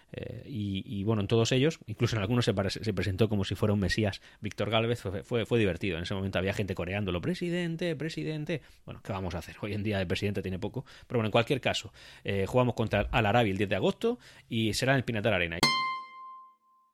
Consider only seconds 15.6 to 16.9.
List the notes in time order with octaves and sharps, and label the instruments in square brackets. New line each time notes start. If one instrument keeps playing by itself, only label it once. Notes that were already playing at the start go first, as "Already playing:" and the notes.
[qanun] C6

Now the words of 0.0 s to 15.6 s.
eh, y, bueno, en todos ellos, incluso en algunos se, se presentó como si fuera un Mesías Víctor Galvez, fue, fue, divertido. En ese momento había gente coreándolo, presidente, presidente. Bueno, ¿qué vamos a hacer? Hoy en día el presidente tiene poco, pero bueno, en cualquier caso, eh, jugamos contra Al Arabi el 10 de agosto y será en el Pinatar Arena.